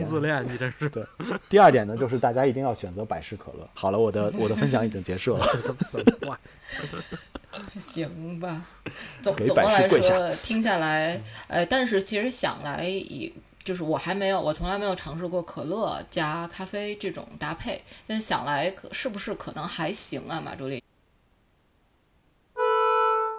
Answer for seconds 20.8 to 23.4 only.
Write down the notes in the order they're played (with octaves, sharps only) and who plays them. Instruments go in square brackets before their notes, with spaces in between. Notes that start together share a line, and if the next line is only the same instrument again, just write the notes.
[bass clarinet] A4 [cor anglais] B4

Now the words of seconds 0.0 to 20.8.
自恋，你这是对，第二点呢，就是大家一定要选择百事可乐。好了，我的我的分享已经结束了。行吧，总总的来说，听下来，呃，但是其实想来也。就是我还没有，我从来没有尝试过可乐加咖啡这种搭配，但想来可是不是可能还行啊，马助理？